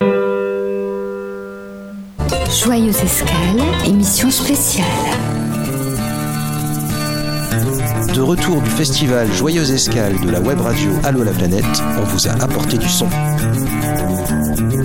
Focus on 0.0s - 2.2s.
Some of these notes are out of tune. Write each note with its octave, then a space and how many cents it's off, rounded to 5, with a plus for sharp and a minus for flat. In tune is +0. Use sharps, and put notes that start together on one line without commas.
G3 +20 B4 +0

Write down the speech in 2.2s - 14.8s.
Joyeuse escale, émission spéciale. De retour du festival Joyeuse Escale de la web radio Allo la planète, on vous a apporté du son.